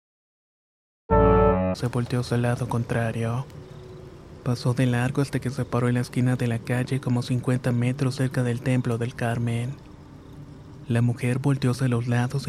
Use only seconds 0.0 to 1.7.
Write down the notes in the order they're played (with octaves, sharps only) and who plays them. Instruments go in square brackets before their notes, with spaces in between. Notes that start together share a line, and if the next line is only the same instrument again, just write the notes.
[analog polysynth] A1 D5 [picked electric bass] F#2 [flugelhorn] A4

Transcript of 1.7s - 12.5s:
se volteó hacia el lado contrario. Pasó de largo hasta que se paró en la esquina de la calle como 50 metros cerca del templo del Carmen. La mujer volteó hacia los lados